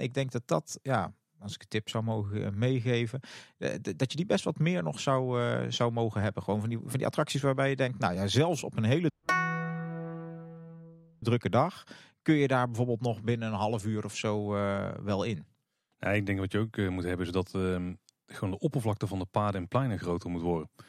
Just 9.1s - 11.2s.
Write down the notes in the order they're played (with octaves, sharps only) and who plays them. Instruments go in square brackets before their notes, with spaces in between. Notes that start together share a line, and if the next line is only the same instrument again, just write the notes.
[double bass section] E3 [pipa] F#4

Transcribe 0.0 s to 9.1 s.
Ik denk dat dat, ja, als ik een tip zou mogen eh, meegeven, eh, dat je die best wat meer nog zou, uh, zou mogen hebben. Gewoon van die, van die attracties waarbij je denkt, nou ja, zelfs op een hele